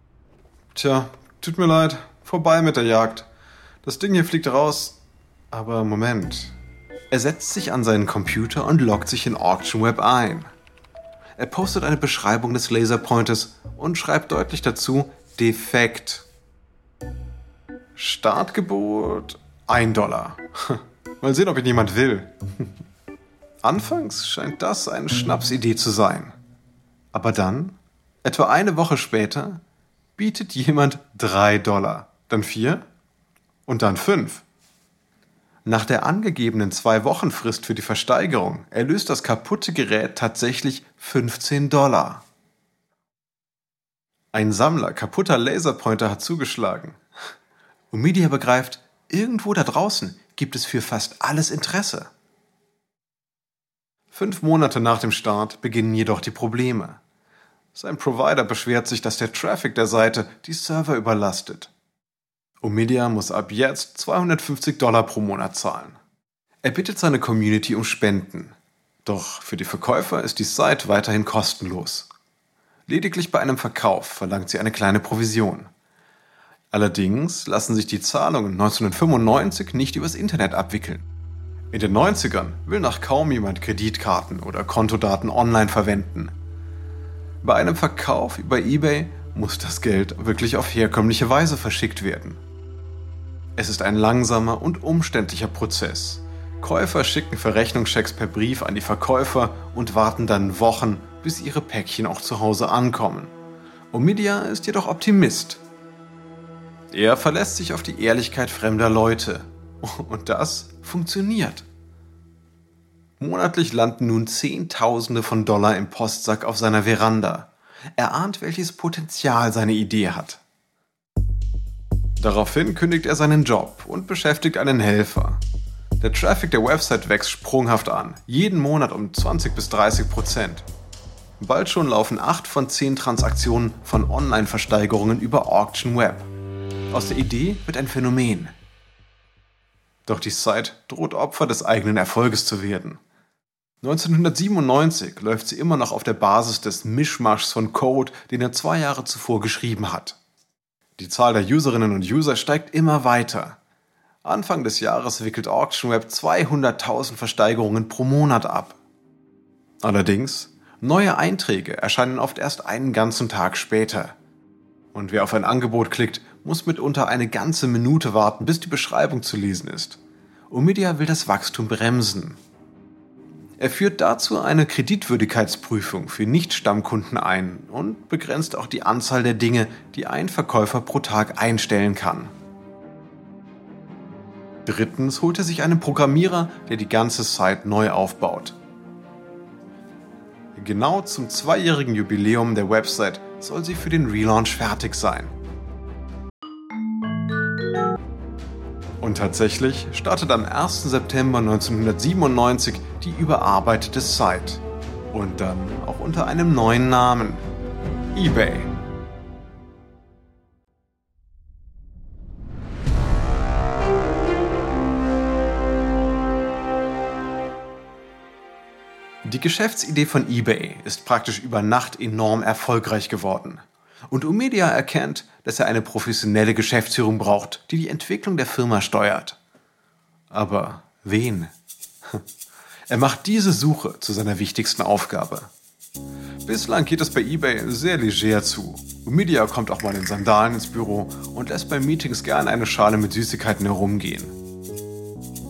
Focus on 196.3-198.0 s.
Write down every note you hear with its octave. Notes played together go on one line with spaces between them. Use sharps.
D#4
A3
A2 E3
A4 D6 F#6
F#4 A#4
F#3 G#4 G#5 E6